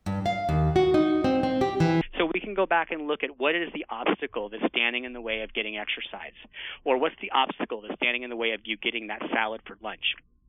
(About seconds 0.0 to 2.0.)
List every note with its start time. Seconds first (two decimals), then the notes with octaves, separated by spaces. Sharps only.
0.06 G2
0.26 F5
0.49 D#2
0.76 F#4
0.94 D#4
1.24 C4
1.43 C4
1.61 G4
1.80 E3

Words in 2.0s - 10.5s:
So we can go back and look at what is the obstacle that's standing in the way of getting exercise, or what's the obstacle that's standing in the way of you getting that salad for lunch.